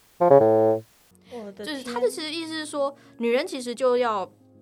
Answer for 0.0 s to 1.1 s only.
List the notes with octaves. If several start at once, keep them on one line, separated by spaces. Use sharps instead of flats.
F3
C#3
A2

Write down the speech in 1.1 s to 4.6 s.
我的就是他的其实意思是说，女人其实就要。